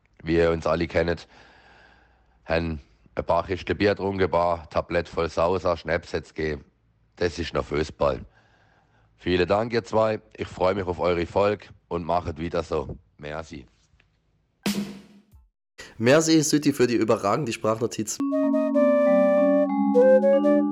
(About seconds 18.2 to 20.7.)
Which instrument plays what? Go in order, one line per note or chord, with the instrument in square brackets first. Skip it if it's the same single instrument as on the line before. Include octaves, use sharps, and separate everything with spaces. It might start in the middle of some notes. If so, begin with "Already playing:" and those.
Already playing: [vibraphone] C#4
[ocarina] D#5
[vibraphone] A#3
[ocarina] D#5
[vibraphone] C4 [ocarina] D5
[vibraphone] G3
C#4
G#3
[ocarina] B4
[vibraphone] F#4 [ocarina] C5
[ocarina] C#5
[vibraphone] D4
[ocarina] D5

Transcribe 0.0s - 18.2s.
wie ihr uns alle kennt, haben ein paar Kisten Bier getrunken, ein paar Tablett voll Sauser, Schnaps jetzt gegeben. Das ist noch Fußball. Vielen Dank, ihr zwei. Ich freue mich auf eure Erfolg und machet wieder so. Merci. Merci, Sütti, für die überragende Sprachnotiz.